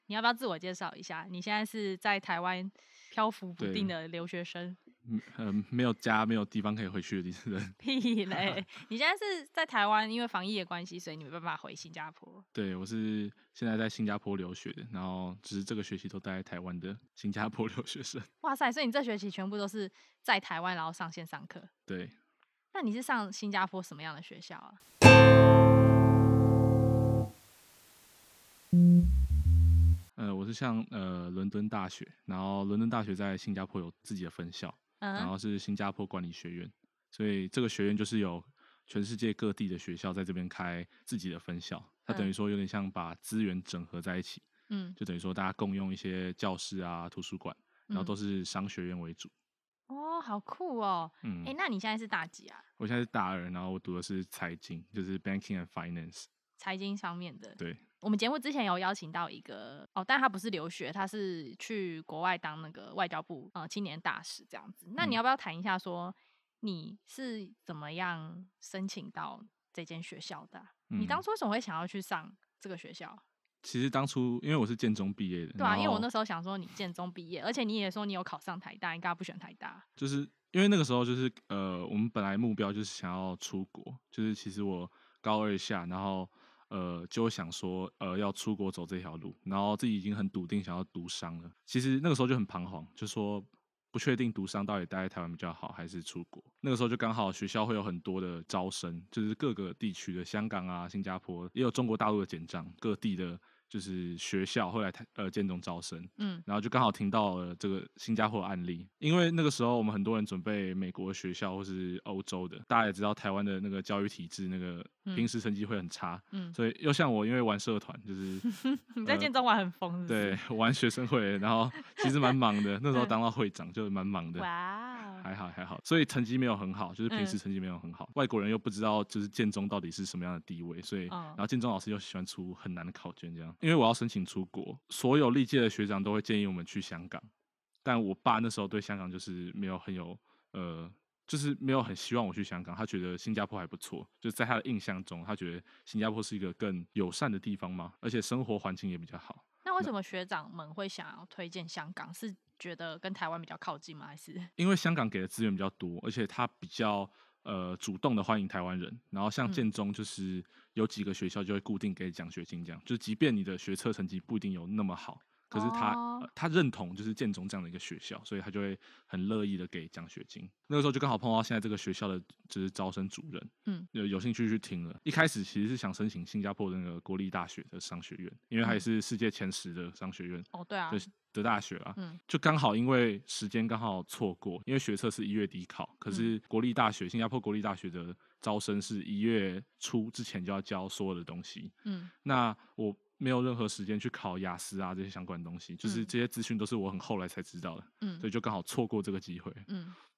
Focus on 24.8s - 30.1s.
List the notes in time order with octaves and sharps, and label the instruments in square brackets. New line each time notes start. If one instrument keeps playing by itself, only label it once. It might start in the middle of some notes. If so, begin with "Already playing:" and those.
[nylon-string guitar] D2 A2 C4 A5
[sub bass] F3
C2
D2
E2